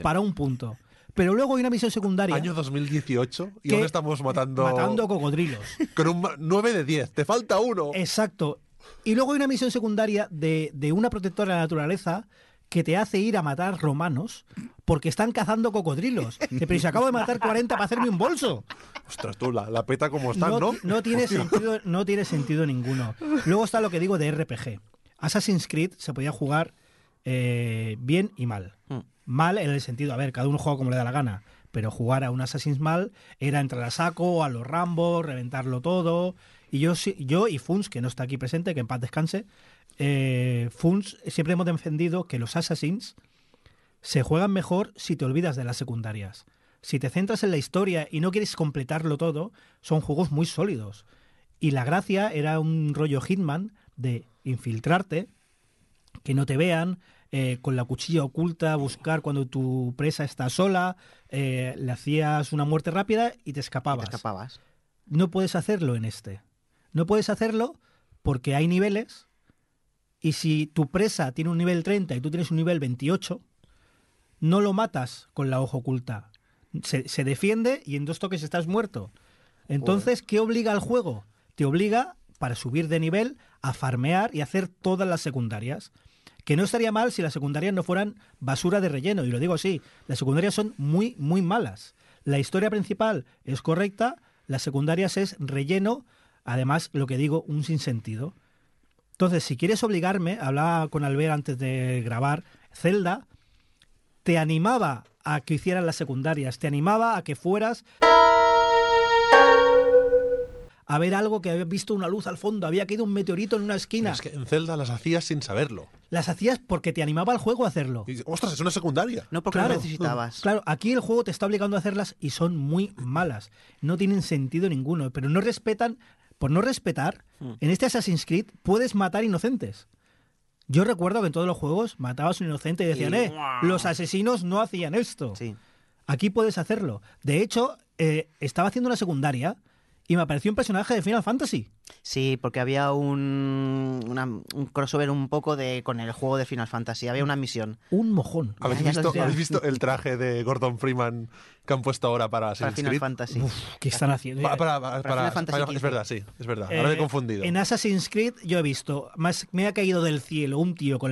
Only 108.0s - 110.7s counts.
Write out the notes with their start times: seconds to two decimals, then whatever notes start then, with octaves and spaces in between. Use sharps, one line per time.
108.02 E4 A#4
109.32 C#4 B4 C#5 G5